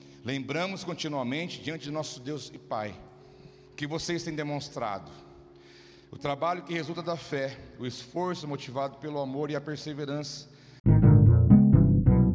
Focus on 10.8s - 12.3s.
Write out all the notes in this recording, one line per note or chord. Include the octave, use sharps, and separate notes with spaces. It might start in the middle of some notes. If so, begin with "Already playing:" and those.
A1 D#3
G#1 A#2 D3 D#3
F2 A#2
C#3 G#3 B3 C4
G1 F#2 C3 E3
C2 F#2 B2